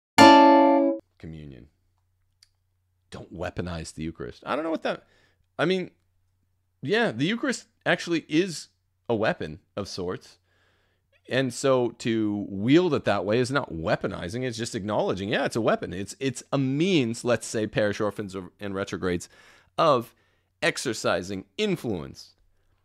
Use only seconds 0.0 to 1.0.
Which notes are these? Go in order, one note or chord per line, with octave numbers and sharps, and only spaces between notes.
C#4 E4 D5 F5 A5